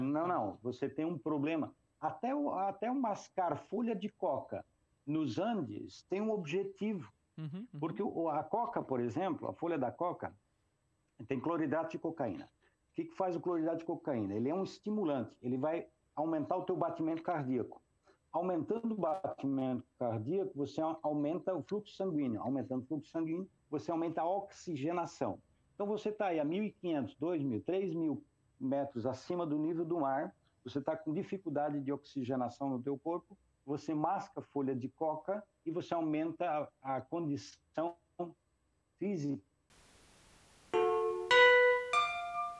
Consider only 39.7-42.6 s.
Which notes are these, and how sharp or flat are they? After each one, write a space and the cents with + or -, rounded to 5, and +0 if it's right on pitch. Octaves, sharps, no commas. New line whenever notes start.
F#4 -40 A4 +10 A5 +0
B4 +0 B5 +0
F5 +0 D6 +25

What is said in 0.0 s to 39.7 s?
Não, não. Você tem um problema. Até, o, até mascar folha de coca nos Andes tem um objetivo. Uhum, uhum. Porque a coca, por exemplo, a folha da coca, tem cloridrato de cocaína. O que, que faz o cloridrato de cocaína? Ele é um estimulante, ele vai aumentar o teu batimento cardíaco. Aumentando o batimento cardíaco, você aumenta o fluxo sanguíneo. Aumentando o fluxo sanguíneo, você aumenta a oxigenação. Então você está aí a 1.500, 2.000, 3.000 metros acima do nível do mar, você está com dificuldade de oxigenação no teu corpo, você masca folha de coca e você aumenta a, a condição física